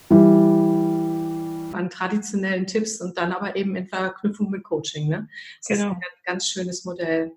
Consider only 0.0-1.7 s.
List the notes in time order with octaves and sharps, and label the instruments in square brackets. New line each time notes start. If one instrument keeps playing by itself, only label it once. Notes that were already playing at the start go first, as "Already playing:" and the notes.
[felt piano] E3 G3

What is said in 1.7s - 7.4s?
an traditionellen Tipps und dann aber eben in Verknüpfung mit Coaching. Ne? Das genau. ist ein ganz schönes Modell.